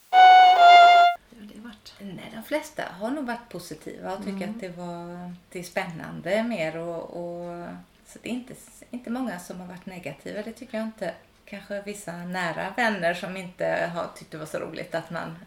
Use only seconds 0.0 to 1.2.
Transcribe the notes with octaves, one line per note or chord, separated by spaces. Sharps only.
F#5
F5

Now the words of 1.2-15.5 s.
hur har det varit? Nej, de flesta har nog varit positiva och tycker Mm. att det, var, det är spännande mer. Och, och, så det är inte, inte många som har varit negativa, det tycker jag inte. Kanske vissa nära vänner som inte har tyckt det var så roligt att man...